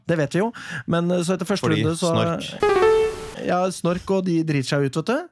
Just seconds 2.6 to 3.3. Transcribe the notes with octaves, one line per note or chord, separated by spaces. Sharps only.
G#4
G4
F#4
A4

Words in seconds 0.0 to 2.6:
Det vet vi jo. Men eh, så etter første Fordi runde så snork.